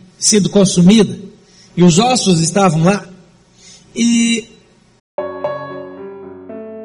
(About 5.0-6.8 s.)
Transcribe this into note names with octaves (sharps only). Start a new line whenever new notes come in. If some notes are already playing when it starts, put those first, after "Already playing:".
F#2 C#5
C#3 C#5
F#2
G3
F#2
A3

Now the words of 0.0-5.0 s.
sido consumida, e os ossos estavam lá, e